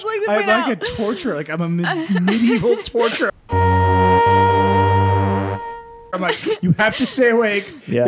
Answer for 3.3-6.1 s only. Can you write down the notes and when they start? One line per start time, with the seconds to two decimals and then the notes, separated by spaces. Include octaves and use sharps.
3.52 F#2 A#4
4.26 G2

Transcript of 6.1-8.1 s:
I'm like, you have to stay awake Yeah.